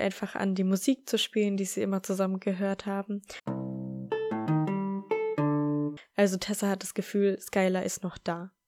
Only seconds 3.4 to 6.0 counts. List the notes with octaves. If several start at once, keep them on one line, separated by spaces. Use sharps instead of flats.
C2
A4
A2
D#3
G3
A4
D3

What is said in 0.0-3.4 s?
einfach an, die Musik zu spielen, die sie immer zusammen gehört haben.